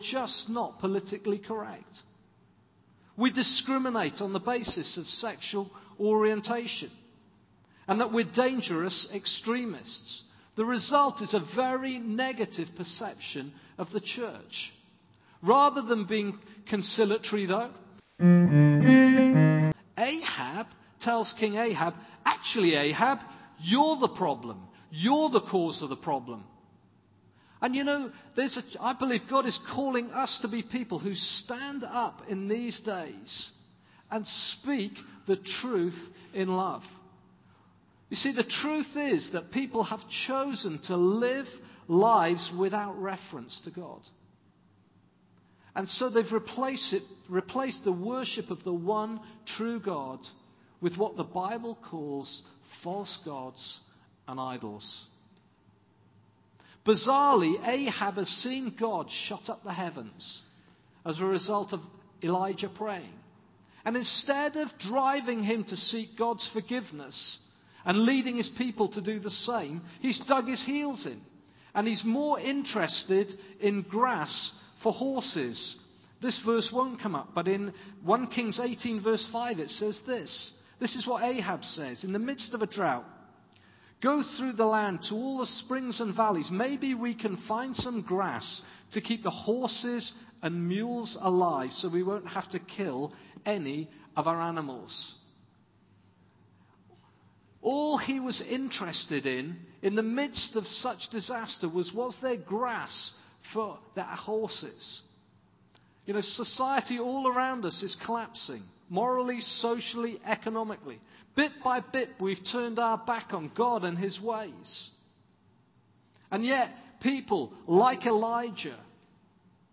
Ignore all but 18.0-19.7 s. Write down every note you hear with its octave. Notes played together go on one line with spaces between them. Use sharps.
F3
D3
C4
D#3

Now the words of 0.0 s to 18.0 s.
just not politically correct. We discriminate on the basis of sexual orientation and that we're dangerous extremists. The result is a very negative perception of the church. Rather than being conciliatory, though,